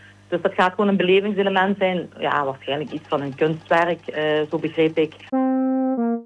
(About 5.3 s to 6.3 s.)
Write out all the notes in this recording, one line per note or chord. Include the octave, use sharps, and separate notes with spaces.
C4
A#3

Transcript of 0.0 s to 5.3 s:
dus dat gaat gewoon een belevingselement zijn. Ja, waarschijnlijk iets van een kunstwerk, uh, zo begreep ik.